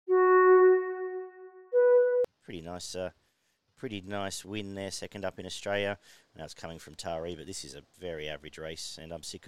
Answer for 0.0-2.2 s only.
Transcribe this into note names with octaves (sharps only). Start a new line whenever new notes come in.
F#4
B4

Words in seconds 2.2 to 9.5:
pretty nice, uh, pretty nice win there, second up in Australia. Now it's coming from Taree, but this is a very average race, and I'm sick